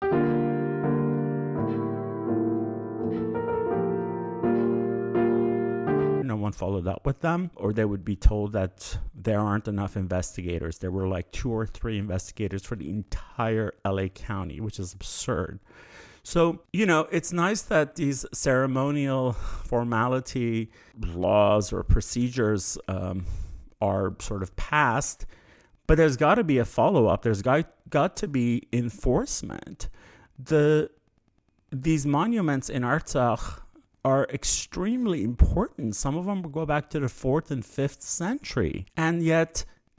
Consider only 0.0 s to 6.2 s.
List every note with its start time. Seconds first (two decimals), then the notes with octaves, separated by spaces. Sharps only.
0.02 G4
0.11 D3 G3 A#3 F4
0.83 D3 G3 A#3
1.55 A2 G3 A#3 E4
2.27 A2 G3 A#3 F4
2.98 A2 F3 A#3 A4
3.16 A4
3.35 A#4
3.48 A#4
3.53 A4
3.66 F4
3.70 A2 F3 A#3 G4
4.43 A#2 G3 A#3 F4
5.15 A#2 G3 A#3 F4
5.86 D3 A3 G4
5.99 G4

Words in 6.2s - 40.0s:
No one followed up with them, or they would be told that there aren't enough investigators. There were like two or three investigators for the entire LA County, which is absurd. So, you know, it's nice that these ceremonial formality laws or procedures um, are sort of passed but there's got to be a follow up. There's got got to be enforcement. The these monuments in Artsakh are extremely important. Some of them go back to the fourth and fifth century, and yet